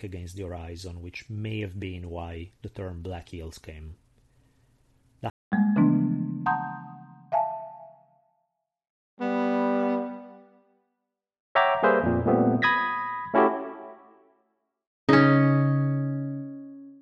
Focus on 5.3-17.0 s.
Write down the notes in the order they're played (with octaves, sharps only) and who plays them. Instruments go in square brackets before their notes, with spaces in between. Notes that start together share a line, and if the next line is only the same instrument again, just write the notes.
[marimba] G3 G#3 A#3
C#3 E3 F3 A3 B3 D4
F#5 A5 A#5 C6 D#6 G6
E5 F5 G#5 A5
[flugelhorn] G3 [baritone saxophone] B3
[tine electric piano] C#5 E5 F#5 G5 A#5 D6
G3 A#3 G#4 B4 C5 E5
F2 A#2
A#2 G3 A3 B3 C4
B5 D#6 G#6 A#6 B6
A3 C#4 E4 F#4 G4 A4
[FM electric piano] C#3 [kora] C#4 D#4